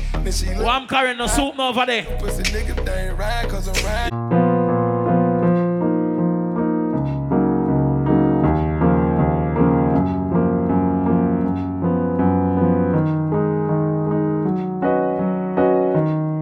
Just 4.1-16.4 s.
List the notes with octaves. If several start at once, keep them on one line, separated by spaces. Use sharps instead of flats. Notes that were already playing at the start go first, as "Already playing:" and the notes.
Already playing: A#2
F3 B3 F4
A#2
F3 B3 F4
F3
A#3 D#4
F3
A#3 D#4
C#2
C#3 F#3 A#3 D#4
C#2
C#3 F#3 A#3 D#4
D#2
C#3 F3 A#3
D#2
C#3 F3 A#3
F#2
F3 A#3
F#2
F3 A#3
F#2
F3 B3
F#2
F3 B3
D#3
G#3 D#4
D#3
G#3 D#4
F#3
C#4 F#4 B4 D#5
F#3
C#4 F#4 B4 D#5
D#3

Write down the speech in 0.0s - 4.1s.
Then Oh, I'm carrying the soup now over there. Pussy nigga, they right, cause I'm right.